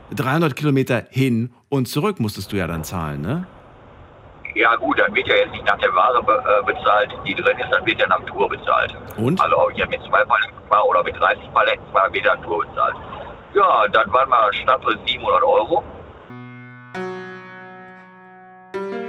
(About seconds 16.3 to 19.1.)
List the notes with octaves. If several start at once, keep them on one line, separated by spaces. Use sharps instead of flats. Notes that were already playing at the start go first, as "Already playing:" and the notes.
Already playing: B2
F#3
G3
A#3